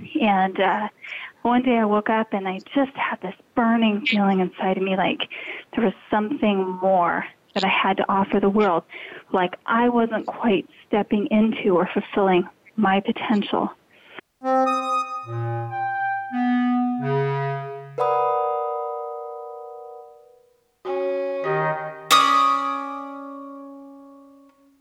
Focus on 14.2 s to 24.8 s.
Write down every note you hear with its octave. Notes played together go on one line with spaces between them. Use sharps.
C4
D#6
D#6
A#2
G5
B3
C#3
A#4 B4 D5 F#5 B5 D#6
C#4 F#4
D#3 G4 C#5 D#5
C#4 D5 D#6